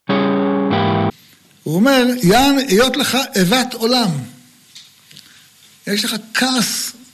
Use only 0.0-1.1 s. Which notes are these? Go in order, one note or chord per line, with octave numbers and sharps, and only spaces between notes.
G3 C#4 G#4 C#5
G#2 E3 A#3 E4 G4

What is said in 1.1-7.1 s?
הוא אומר, יען, היות לך איבת עולם. יש לך כעס